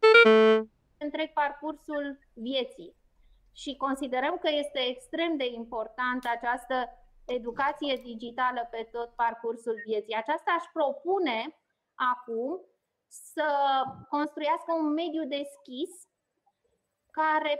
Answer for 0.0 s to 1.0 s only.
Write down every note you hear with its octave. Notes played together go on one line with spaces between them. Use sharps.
A4
A#4
A3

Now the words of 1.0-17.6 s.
întreg parcursul vieții. Și considerăm că este extrem de importantă această educație digitală pe tot parcursul vieții. Aceasta aș propune acum să construiască un mediu deschis care